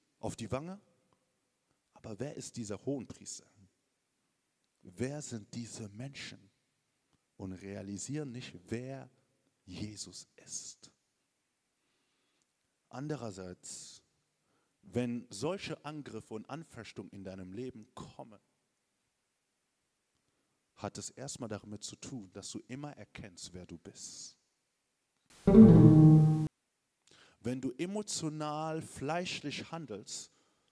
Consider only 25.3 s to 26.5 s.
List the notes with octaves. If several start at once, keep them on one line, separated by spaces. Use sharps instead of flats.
G3
A3
A#2
E3
D#3